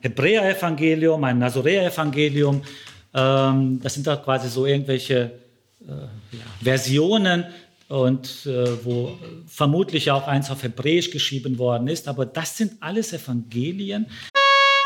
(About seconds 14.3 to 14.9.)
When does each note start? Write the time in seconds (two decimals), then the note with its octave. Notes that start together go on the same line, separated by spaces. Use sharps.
14.36 C#5